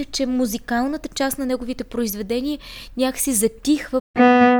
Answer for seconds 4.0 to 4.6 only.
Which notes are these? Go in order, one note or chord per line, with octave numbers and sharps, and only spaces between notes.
B3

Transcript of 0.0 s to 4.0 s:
че музикалната част на неговите произведения някакси затихва